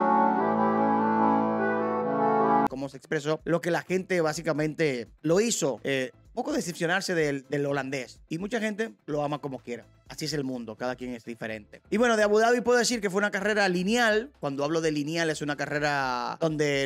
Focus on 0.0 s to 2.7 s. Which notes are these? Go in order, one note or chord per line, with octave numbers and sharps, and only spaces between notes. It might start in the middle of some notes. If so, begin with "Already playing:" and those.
Already playing: A2 F#3 A3 C#4 D4 F#4
A2 E3 A3 E4 G4
E4 G4
C#4 E4
D4
C#4 E4
G4 B4
F#4 A4
C#3 E3 A3 C#4
F#4 A4
E4 G4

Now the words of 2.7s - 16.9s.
cómo se expresó, lo que la gente básicamente lo hizo. Eh, poco decepcionarse del, del holandés. Y mucha gente lo ama como quiera. Así es el mundo, cada quien es diferente. Y bueno, de Abu Dhabi puedo decir que fue una carrera lineal. Cuando hablo de lineal es una carrera donde